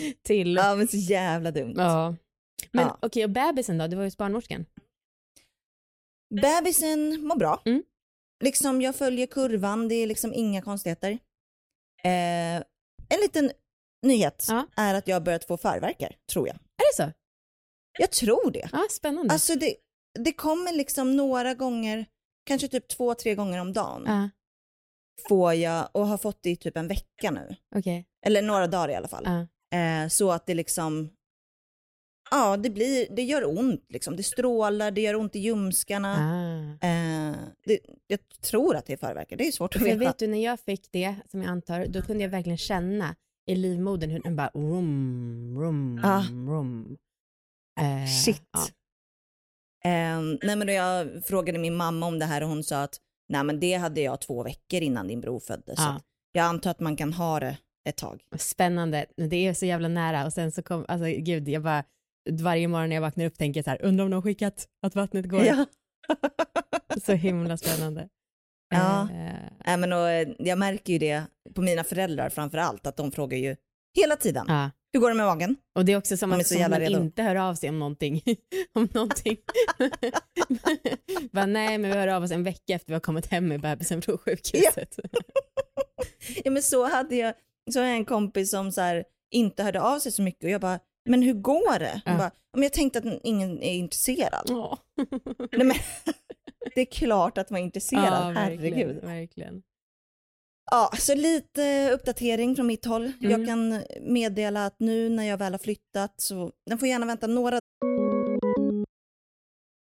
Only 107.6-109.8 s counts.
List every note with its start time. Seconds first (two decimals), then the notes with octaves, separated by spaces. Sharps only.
107.82 B3 C#5
107.98 G#3
108.12 B3
108.27 G#3
108.43 G#3 B4
108.56 G#3 C#4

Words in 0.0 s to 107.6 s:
till, Ja, men så jävla dumt. ja. Men Ja. okej, och bebisen då? Det var ju barnmorskan. Bebisen mår bra. Mm. Liksom jag följer kurvan, det är liksom inga konstigheter. Eh, en liten nyhet Ja. är att jag har börjat få förverkar, tror jag. Är det så? Jag tror det. Ja, spännande. Alltså det, det kommer liksom några gånger, kanske typ två, tre gånger om dagen Ja, får jag och har fått det i typ en vecka nu. okej. Eller några dagar i alla fall. Ja. Eh, så att det liksom, ja det blir, det gör ont liksom. Det strålar, det gör ont i ljumskarna. Ah. Eh, det, jag tror att det är förverkar, det är svårt att veta. vet du, när jag fick det, som jag antar, då kunde jag verkligen känna i livmodern hur den bara rum, rum, Ah. rum. Eh, Shit. ja. Eh, nej men då jag frågade min mamma om det här och hon sa att nej men det hade jag två veckor innan din bror föddes. Att jag antar att man kan ha det ett tag. Spännande, det är så jävla nära och sen så kom, alltså gud, jag bara, varje morgon när jag vaknar upp tänker jag så här, undrar om de skickat att vattnet går. Ja. Så himla spännande. Ja. Eh, Nej, men och, eh, jag märker ju det på mina föräldrar framför allt, att de frågar ju hela tiden, ja. hur går det med magen? Och det är också som De att som man redo. inte hör av sig om någonting. om någonting. bara, nej, men vi hör av oss en vecka efter vi har kommit hem med bebisen från sjukhuset. Ja men så hade jag, så har jag en kompis som så här, inte hörde av sig så mycket och jag bara, men hur går det? Hon Ja. bara, men jag tänkte att ingen är intresserad. Ja. Nej, men, det är klart att man är intresserad, verkligen, herregud. verkligen. Ja, så lite uppdatering från mitt håll. Jag Mm. kan meddela att nu när jag väl har flyttat så, den får gärna vänta några